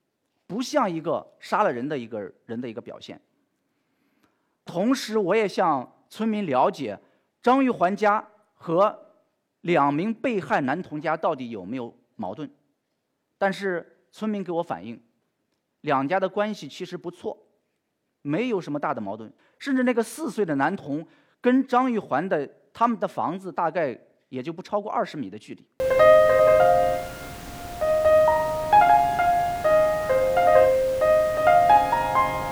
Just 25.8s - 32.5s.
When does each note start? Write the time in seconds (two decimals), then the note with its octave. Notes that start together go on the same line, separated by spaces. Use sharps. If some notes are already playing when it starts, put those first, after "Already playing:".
Already playing: C5
25.90 C5
25.99 D#5
26.29 C5
26.39 D#5
26.47 C5
26.60 F5
27.81 D#5
28.05 D#5
28.28 A#5
28.73 G#5
28.81 F5
28.89 G#5
29.19 F5
29.64 D#5
30.09 C5
30.37 F5
30.47 D#5
30.55 C5
31.01 D#5
31.37 D#5
31.47 F5
31.69 G#5
31.92 A#5
32.15 C6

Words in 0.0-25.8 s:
不像一个杀了人的一个人的一个表现。同时，我也向村民了解张玉环家和两名被害男童家到底有没有矛盾，但是村民给我反映，两家的关系其实不错。没有什么大的矛盾，甚至那个四岁的男童跟张玉环的他们的房子大概也就不超过二十米的距离，